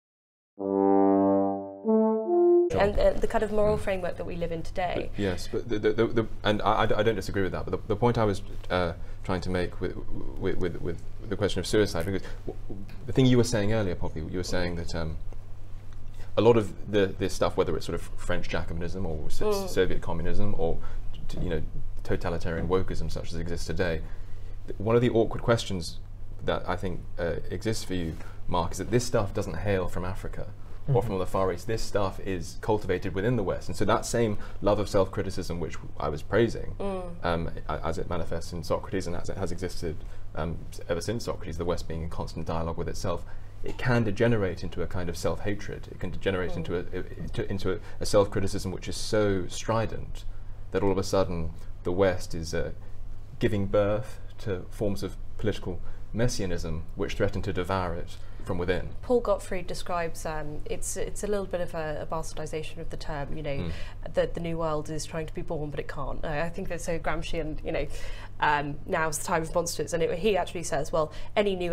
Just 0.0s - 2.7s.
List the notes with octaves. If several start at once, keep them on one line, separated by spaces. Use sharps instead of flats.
G2
A3
F4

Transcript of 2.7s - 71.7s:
Sure. and uh, the kind of moral framework that we live in today. Yes, but the, the, the, the and I, I don't disagree with that. But the, point I was uh, trying to make with, with, with, with the question of suicide, because the thing you were saying earlier, Poppy, you were saying that um, a lot of the this stuff, whether it's sort of French Jacobinism or Mm. Soviet communism or you know totalitarian wokeism such as exists today, th- one of the awkward questions that I think uh, exists for you, Marc, is that this stuff doesn't hail from Africa or from the Far East. This stuff is cultivated within the West, and so that same love of self-criticism, which I was praising, um, as it manifests in Socrates and as it has existed um, ever since Socrates, the West being in constant dialogue with itself. It can degenerate into a kind of self-hatred. It can degenerate into a, into a, a self-criticism which is so strident that all of a sudden the West is uh, giving birth to forms of political messianism which threaten to devour it from within. Paul Gottfried describes um, it's it's a little bit of a, a bastardization of the term. You know, Mm. that the new world is trying to be born, but it can't. Uh, I think that's so Gramscian. You know, um, now is the time of monsters, and it, he actually says, well, any new